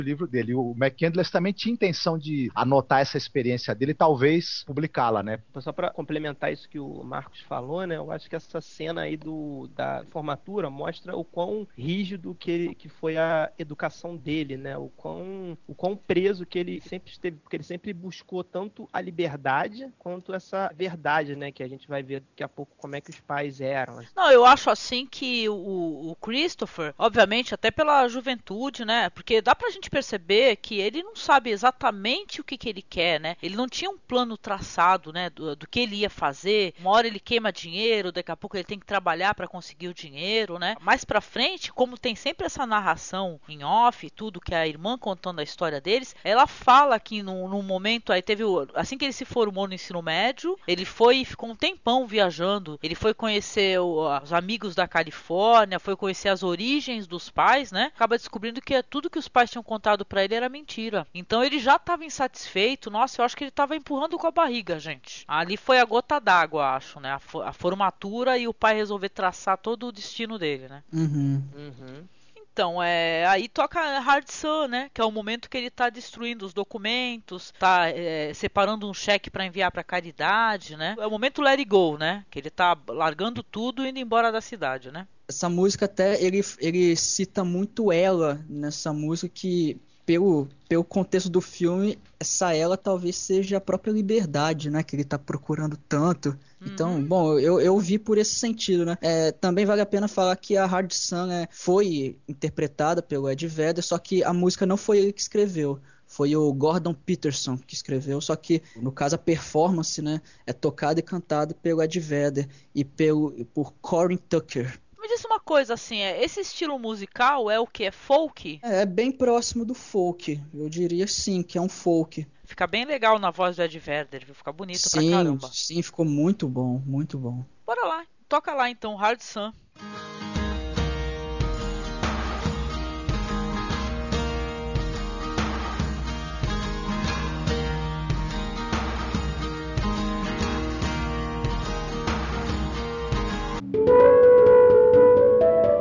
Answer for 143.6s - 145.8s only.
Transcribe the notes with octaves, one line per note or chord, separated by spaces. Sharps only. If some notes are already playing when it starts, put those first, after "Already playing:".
Already playing: B2 G3 C#4
A4
B4
C#5
B4
A4
B4
A4
B2 A3 D4 B4
C#5
E5
D5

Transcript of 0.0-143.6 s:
o livro dele. O McCandless também tinha intenção de anotar essa experiência dele, e talvez publicá-la, né? Só para complementar isso que o Marcos falou, né? Eu acho que essa essa cena aí do, da formatura mostra o quão rígido que, que foi a educação dele, né? O quão, o quão preso que ele sempre esteve, porque ele sempre buscou tanto a liberdade quanto essa verdade, né? Que a gente vai ver daqui a pouco como é que os pais eram. Não, eu acho assim que o, o Christopher, obviamente, até pela juventude, né? Porque dá pra gente perceber que ele não sabe exatamente o que, que ele quer, né? Ele não tinha um plano traçado, né? Do, do que ele ia fazer. Uma hora ele queima dinheiro, daqui a pouco ele tem que trabalhar para conseguir o dinheiro, né? Mais para frente, como tem sempre essa narração em off, tudo que a irmã contando a história deles, ela fala que num, momento aí teve o, assim que ele se formou no ensino médio, ele foi e ficou um tempão viajando. Ele foi conhecer o, os amigos da Califórnia, foi conhecer as origens dos pais, né? Acaba descobrindo que tudo que os pais tinham contado para ele era mentira. Então ele já estava insatisfeito. Nossa, eu acho que ele estava empurrando com a barriga, gente. Ali foi a gota d'água, acho, né? A, a formatura e o pai resolver traçar todo o destino dele, né? Uhum. Uhum. Então, é, aí toca Hard Sun, né? Que é o momento que ele está destruindo os documentos, está é, separando um cheque para enviar para caridade, né? É o momento Let It Go, né? Que ele está largando tudo e indo embora da cidade, né? Essa música até ele, ele cita muito ela nessa música que pelo, pelo contexto do filme, essa ela talvez seja a própria liberdade, né? Que ele está procurando tanto. Então, uhum. bom, eu, eu vi por esse sentido, né? É, também vale a pena falar que a Hard Sun né, foi interpretada pelo Ed Vedder, só que a música não foi ele que escreveu foi o Gordon Peterson que escreveu, só que no caso a performance, né, é tocada e cantada pelo Ed Vedder e pelo por Corin Tucker. Me diz uma coisa assim, é, esse estilo musical é o que? É folk? É, é bem próximo do folk. Eu diria sim, que é um folk. Fica bem legal na voz do Ed Vedder, viu? Fica bonito sim, pra caramba. Sim, ficou muito bom, muito bom. Bora lá, toca lá então, Hard Sun.